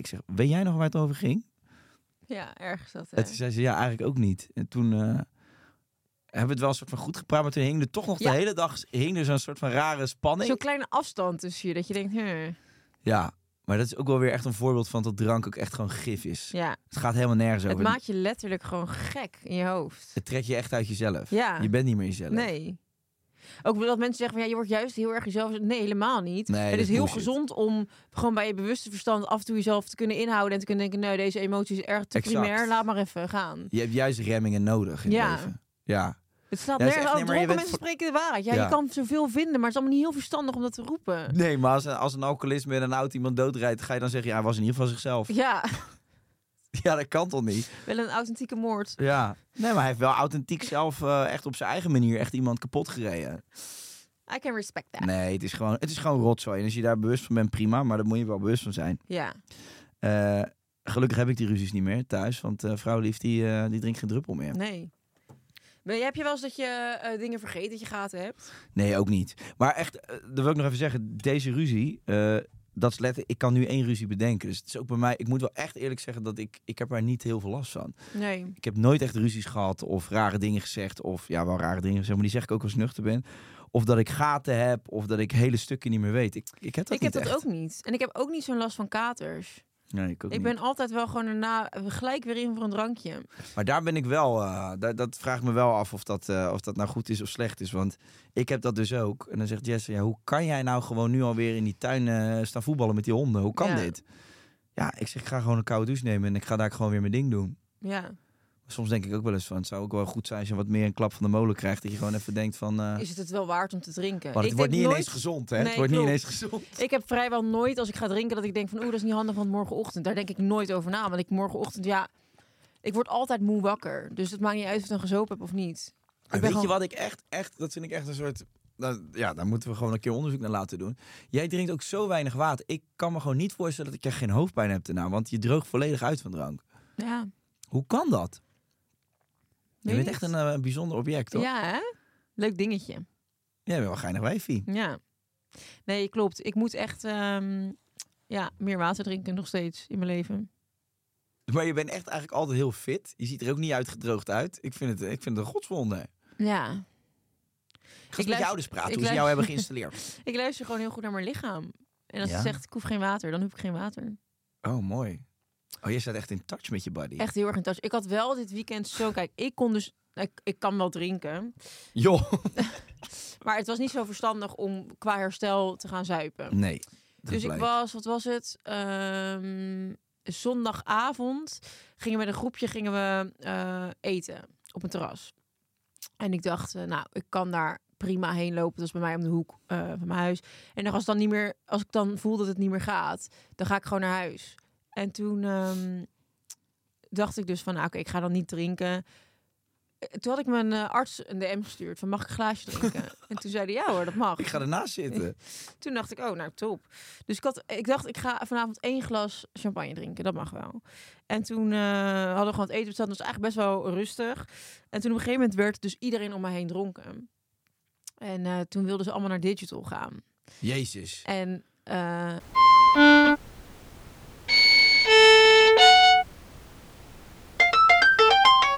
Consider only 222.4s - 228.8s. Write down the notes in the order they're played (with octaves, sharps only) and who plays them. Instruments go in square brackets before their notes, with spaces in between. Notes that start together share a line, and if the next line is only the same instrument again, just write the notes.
[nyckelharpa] C6
D4
[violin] C#7
A4
F#5
[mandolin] F5
E6
F5
G6
A4
G5
C6
C#5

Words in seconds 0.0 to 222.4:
Ik zeg, weet jij nog waar het over ging? Ja, ergens dat. En toen zei ze, ja, eigenlijk ook niet. En toen eh, hebben we het wel een soort van goed gepraat. Maar toen hing er toch nog Ja. de hele dag hing er zo'n soort van rare spanning. Zo'n kleine afstand tussen je, dat je denkt, huh. Ja, maar dat is ook wel weer echt een voorbeeld van dat drank ook echt gewoon gif is. ja. Het gaat helemaal nergens Het over. maakt je letterlijk gewoon gek in je hoofd. Het trekt je echt uit jezelf. Ja. Je bent niet meer jezelf. Nee. Ook dat mensen zeggen van ja, je wordt juist heel erg jezelf. Nee, helemaal niet. Nee, het is heel bullshit. gezond om gewoon bij je bewuste verstand af en toe jezelf te kunnen inhouden en te kunnen denken, nee, deze emotie is erg te Exact. primair, laat maar even gaan. Je hebt juist remmingen nodig in Ja. het leven. Ja. Het Ja, is nergens nee, maar je Dronken mensen voor- spreken de waarheid. Ja, Ja. je kan zoveel vinden, maar het is allemaal niet heel verstandig om dat te roepen. Nee, maar als een, als een alcoholist met een auto iemand doodrijdt, ga je dan zeggen, ja, hij was in ieder geval zichzelf. Ja, Ja, dat kan toch niet? wel een authentieke moord. Ja. Nee, maar hij heeft wel authentiek zelf eh, echt op zijn eigen manier echt iemand kapot gereden. I can respect that. Nee, het is gewoon, het is gewoon rotzooi. En als je daar bewust van bent, prima. Maar daar moet je wel bewust van zijn. Ja. Eh, gelukkig heb ik die ruzies niet meer thuis. Want eh vrouw lief, die, die drinkt geen druppel meer. Nee. Ben, heb je wel eens dat je eh, dingen vergeet dat je gaten hebt? Nee, ook niet. Maar echt, eh, dat wil ik nog even zeggen. Deze ruzie, eh, dat is letterlijk... Ik kan nu één ruzie bedenken. Dus het is ook bij mij... Ik moet wel echt eerlijk zeggen dat ik... Ik heb er niet heel veel last van. Nee. Ik heb nooit echt ruzies gehad of rare dingen gezegd. Of ja, wel rare dingen gezegd. Maar die zeg ik ook als nuchter ben. Of dat ik gaten heb. Of dat ik hele stukken niet meer weet. Ik, ik heb dat ik heb dat echt. ook niet. En ik heb ook niet zo'n last van katers. Nee, ik ook Ik niet. ben altijd wel gewoon daarna gelijk weer in voor een drankje. Maar daar ben ik wel, eh, dat, dat vraagt me wel af of dat, eh, of dat nou goed is of slecht is. Want ik heb dat dus ook. En dan zegt Jesse, ja, hoe kan jij nou gewoon nu alweer in die tuin eh, staan voetballen met die honden? Hoe kan Ja. dit? Ja, ik zeg, ik ga gewoon een koude douche nemen en ik ga daar gewoon weer mijn ding doen. Ja. Soms denk ik ook wel eens van, het zou ook wel goed zijn als je wat meer een klap van de molen krijgt. Dat je gewoon even denkt van, eh, Is het het wel waard om te drinken? maar het Ik wordt niet ineens gezond, hè? Nee, het wordt niet ineens gezond. Ik heb vrijwel nooit als ik ga drinken dat ik denk van oeh, dat is niet handig van morgenochtend. Daar denk ik nooit over na. Want ik morgenochtend, ja, ik word altijd moe wakker. Dus het maakt niet uit of ik dan gezopen heb of niet. Weet je wat ik echt, echt, dat vind ik echt een soort... nou, ja, daar moeten we gewoon een keer onderzoek naar laten doen. Jij drinkt ook zo weinig water. Ik kan me gewoon niet voorstellen dat ik er geen hoofdpijn heb daarna. Want je droogt volledig uit van drank. Ja. Hoe kan dat? Je bent ik echt een eh, bijzonder object, toch? Ja, hè? Leuk dingetje. Jij bent wel geinig wijfie. Ja. Nee, klopt. Ik moet echt ehm, ja, meer water drinken nog steeds in mijn leven. Maar je bent echt eigenlijk altijd heel fit. Je ziet er ook niet uitgedroogd uit. Ik vind het, ik vind het een godswonder. Ja. Ik ga eens met luister- jou dus praten, ik hoe ze jou hebben geïnstalleerd. Ik luister gewoon heel goed naar mijn lichaam. En als Ja? het zegt ik hoef geen water, dan hoef ik geen water. Oh, mooi. Oh, je staat echt in touch met je body. Echt heel erg in touch. Ik had wel dit weekend zo, kijk, ik kon dus, ik, ik kan wel drinken. Joh. Maar het was niet zo verstandig om qua herstel te gaan zuipen. Nee. dus ik was, wat was het? Ehm, zondagavond gingen we met een groepje gingen we, eh, eten op een terras. En ik dacht, eh, nou, ik kan daar prima heen lopen. Dat is bij mij om de hoek eh, van mijn huis. En als, dan niet meer, als ik dan voel dat het niet meer gaat, dan ga ik gewoon naar huis. En toen ehm, dacht ik dus van, nou, oké, ik ga dan niet drinken. Eh, Toen had ik mijn eh, arts een DM gestuurd van mag ik een glaasje drinken? en toen zei hij ja hoor, dat mag. Ik ga ernaast zitten. Toen dacht ik, oh, nou top. Dus ik, had, ik dacht, ik ga vanavond één glas champagne drinken. Dat mag wel. En toen eh, hadden we gewoon het eten besteld. Dat was eigenlijk best wel rustig. En toen op een gegeven moment werd dus iedereen om me heen dronken. En toen wilden ze allemaal naar digital gaan. Jezus. En